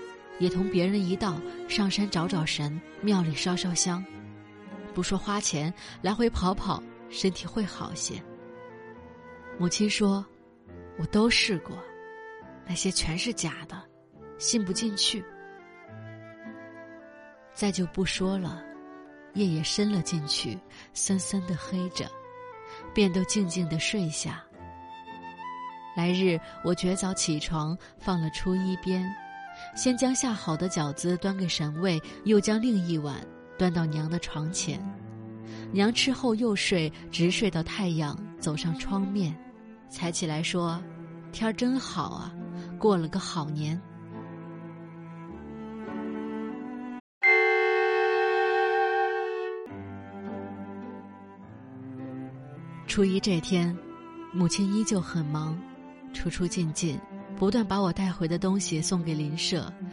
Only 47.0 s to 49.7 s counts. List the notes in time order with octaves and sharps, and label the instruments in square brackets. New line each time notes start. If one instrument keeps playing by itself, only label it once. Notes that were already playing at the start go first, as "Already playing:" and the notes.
[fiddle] F#4 A4 [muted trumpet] G5 [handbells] C7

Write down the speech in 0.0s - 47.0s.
也同别人一道上山找找神，庙里烧烧香。不说花钱，来回跑跑，身体会好些。母亲说：“我都试过，那些全是假的，信不进去。”再就不说了，夜也深了进去，森森的黑着，便都静静的睡下。来日我绝早起床，放了初一鞭，先将下好的饺子端给神位，又将另一碗端到娘的床前。娘吃后又睡，直睡到太阳走上窗面，才起来说：“天儿真好啊，过了个好年。”